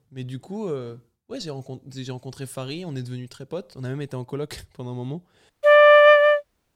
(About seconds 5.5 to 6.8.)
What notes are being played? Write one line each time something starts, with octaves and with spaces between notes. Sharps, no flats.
D5